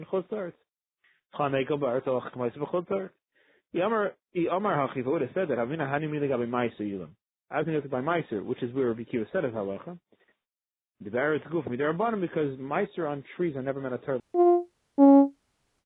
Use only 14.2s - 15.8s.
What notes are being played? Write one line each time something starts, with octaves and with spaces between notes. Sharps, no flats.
F4
C#4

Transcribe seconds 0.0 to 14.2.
Chanei gobar talach k'mais b'chutzart. Yamar Yamar hachi would have said that. Avina hani mili gabi ma'aser yilam. I was going to by ma'aser, which is where Rabbi said of halacha. The barrier to go from midirabanan because ma'aser on trees are never meant to turn